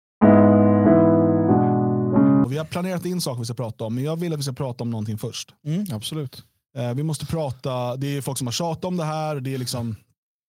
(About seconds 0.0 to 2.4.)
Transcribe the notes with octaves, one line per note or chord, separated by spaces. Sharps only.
G#2 G#3 B3 E4
G#2 E3 B3 E4
B2 G#3 D4
C#3 G#3 C#4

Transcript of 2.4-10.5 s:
Och vi har planerat in saker vi ska prata om, men jag vill att vi ska prata om någonting först. Mm, absolut. Eh, vi måste prata, det är folk som har tjatat om det här, det är liksom